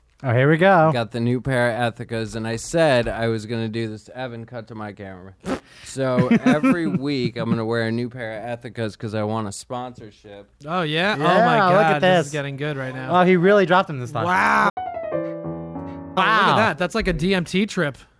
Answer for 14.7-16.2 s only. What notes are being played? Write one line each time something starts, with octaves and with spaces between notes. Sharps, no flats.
F#5
F5
E5
D#5
E3 C5 D5
E2
F#2